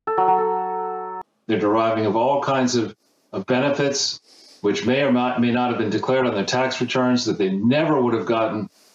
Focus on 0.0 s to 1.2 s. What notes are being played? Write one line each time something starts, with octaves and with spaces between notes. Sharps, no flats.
A4
F#3
F#3
A4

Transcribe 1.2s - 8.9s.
They're deriving of all kinds of, of benefits which may or may not have been declared on their tax returns that they never would have gotten.